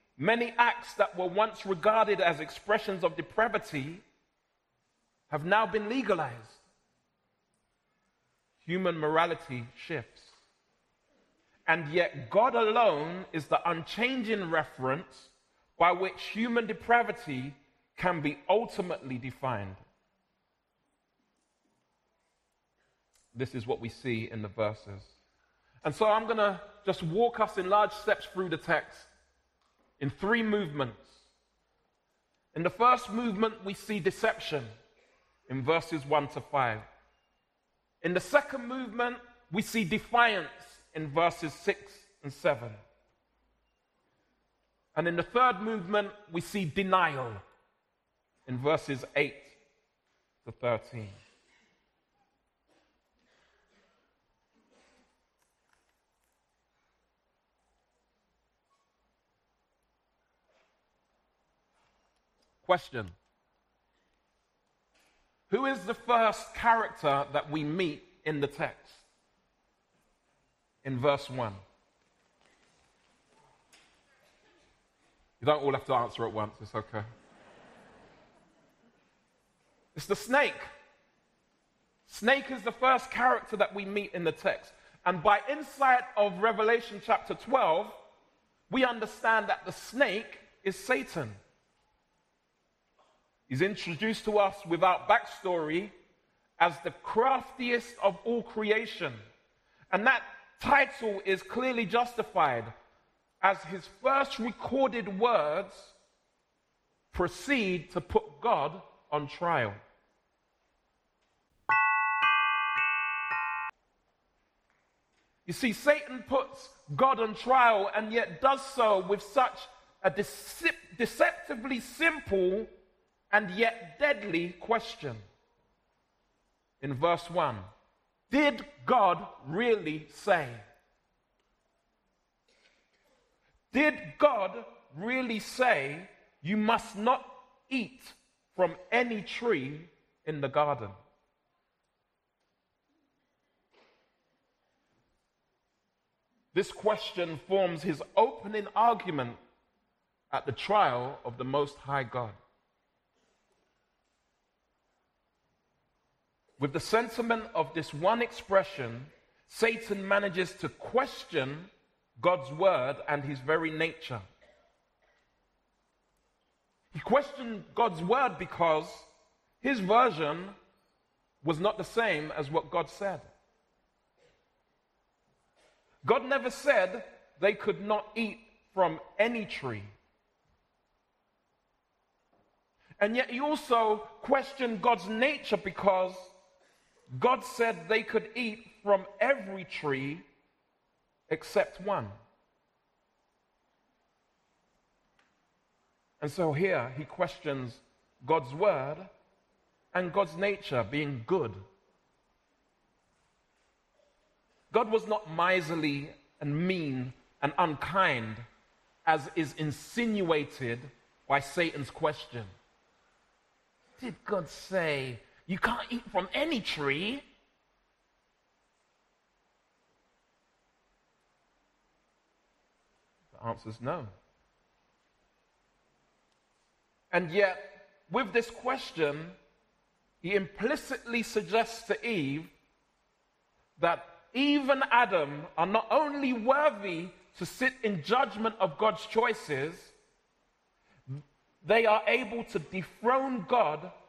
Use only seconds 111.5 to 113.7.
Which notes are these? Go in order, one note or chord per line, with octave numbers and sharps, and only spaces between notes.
A5 C#6 F#6 B6 E7
D6 G6 C7 D#7 F#7
F#6 A#6 C#7 E7
A5 C6 F6 A#6 D#7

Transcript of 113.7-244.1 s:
You see, Satan puts God on trial and yet does so with such a deceptively simple and yet deadly question in verse 1 Did God really say? Did God really say you must not eat from any tree in the garden? This question forms his opening argument at the trial of the Most High God. With the sentiment of this one expression, Satan manages to question God's word and his very nature. He questioned God's word because his version was not the same as what God said. God never said they could not eat from any tree. And yet he also questioned God's nature because God said they could eat from every tree except one. And so here he questions God's word and God's nature being good. God was not miserly and mean and unkind as is insinuated by Satan's question. Did God say you can't eat from any tree? The answer is no. And yet, with this question, he implicitly suggests to Eve that Eve and Adam are not only worthy to sit in judgment of God's choices, they are able to dethrone God